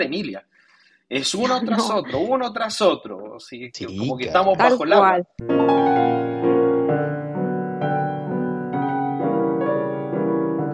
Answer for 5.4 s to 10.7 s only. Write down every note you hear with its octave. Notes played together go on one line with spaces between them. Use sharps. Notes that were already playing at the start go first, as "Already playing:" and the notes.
Already playing: A#2
F3 A#3 C#4 D#5
A5
G#5
G5
F#5
A#2 F5
F3 A#3 C#4
D3
F#3 B3
D3 G5
F#3 B3
C#3 F#5
G5
F#5
E3 G3 A#3 C#4 F5
C#5
C#3 D5
E3 G3 A#3 C#4
D3